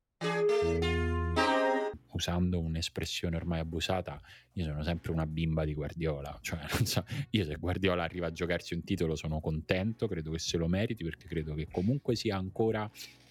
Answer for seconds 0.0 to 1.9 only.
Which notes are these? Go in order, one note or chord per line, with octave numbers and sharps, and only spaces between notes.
E3 D4 G#4
A3
E2
F4
G#3 C4 C#4 D#4 G4 A#5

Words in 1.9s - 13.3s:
usando un'espressione ormai abusata io sono sempre una bimba di Guardiola cioè so, io se Guardiola arriva a giocarsi un titolo sono contento credo che se lo meriti perché credo che comunque sia ancora